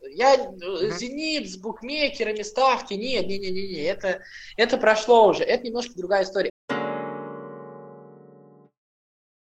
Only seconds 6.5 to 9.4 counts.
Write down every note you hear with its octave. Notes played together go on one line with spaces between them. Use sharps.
D3 F#3 G#3 A#3 C#4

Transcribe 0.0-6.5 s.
Я Мгм. Зенит с букмекерами, ставки, нет, нет, нет, нет, нет, это, это прошло уже, это немножко другая история.